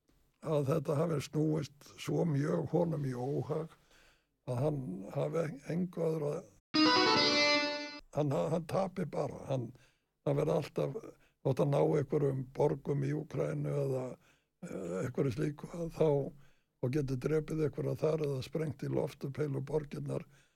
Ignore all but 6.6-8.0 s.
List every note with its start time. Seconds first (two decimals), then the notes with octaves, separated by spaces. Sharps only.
6.75 D#4
6.86 B4
6.96 F#4
7.06 A4
7.17 D4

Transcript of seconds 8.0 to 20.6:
hann, hann tapi bara. Hann, hann verði alltaf þótt að ná einhverjum borgum í Úkrænu eða eh, einhverju slíku að þá og getur drepið einhverja þar eða sprengt í loftu peilu borginnar